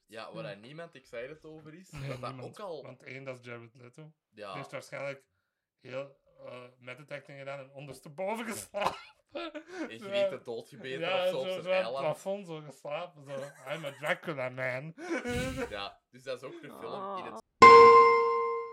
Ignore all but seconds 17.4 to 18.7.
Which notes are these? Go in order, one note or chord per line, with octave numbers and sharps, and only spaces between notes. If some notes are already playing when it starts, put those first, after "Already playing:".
A#4 C6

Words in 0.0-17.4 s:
Ja, waar daar niemand excited over is. Nee, dat dat niemand. ook al... Want één, dat is Jared Leto. Die Ja, heeft waarschijnlijk heel uh, met het acting gedaan en ondersteboven en Zo- genieten doodgebeten ja, of zo op zo, zijn het eiland. plafond zo geslapen. Zo. I'm a Dracula man. Ja, dus dat is ook een film in het Ah.